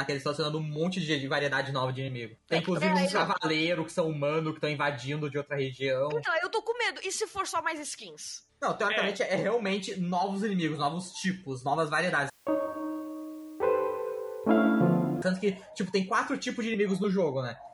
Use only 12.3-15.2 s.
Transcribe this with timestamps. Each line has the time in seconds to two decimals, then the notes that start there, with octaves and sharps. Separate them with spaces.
12.47 D#4 C#5
13.60 G4 A4 B4 C5
14.46 A3 C#4 D4 E4 E5 F5
14.80 D3 F3 B3 F4